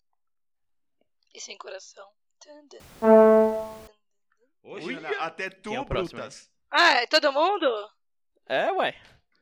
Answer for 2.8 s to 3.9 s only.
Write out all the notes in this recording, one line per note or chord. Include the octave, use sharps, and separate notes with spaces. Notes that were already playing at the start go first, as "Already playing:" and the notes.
A3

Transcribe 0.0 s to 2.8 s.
E sem coração.